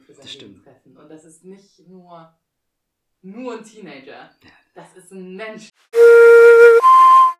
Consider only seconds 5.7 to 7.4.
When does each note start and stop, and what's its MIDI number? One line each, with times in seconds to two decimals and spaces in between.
5.95 6.81 70
6.82 7.24 84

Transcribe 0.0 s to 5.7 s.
für sein das Leben stimmt. treffen. Und das ist nicht nur, nur ein Teenager. Ja. Das ist ein Mensch,